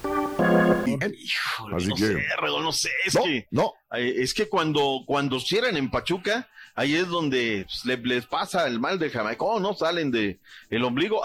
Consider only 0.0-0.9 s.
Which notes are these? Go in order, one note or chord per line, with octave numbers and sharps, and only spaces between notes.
D4 G4
F3 G#3 B3 F4 C#5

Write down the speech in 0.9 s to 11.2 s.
y- así no que. sé, no sé, es No, que no. eh, es que cuando cuando cierran en Pachuca, ahí es donde pues, le- les pasa el mal de Jamaica, oh, no salen de el ombligo.